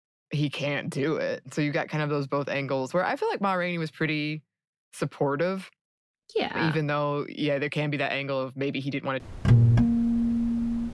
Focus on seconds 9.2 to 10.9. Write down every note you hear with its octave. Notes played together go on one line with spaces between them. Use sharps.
G2 A#2
A#3